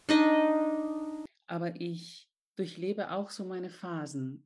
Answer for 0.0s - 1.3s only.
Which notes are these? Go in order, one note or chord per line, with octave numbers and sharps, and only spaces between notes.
D4 D#4 D#5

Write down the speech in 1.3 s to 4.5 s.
Aber ich durchlebe auch so meine Phasen.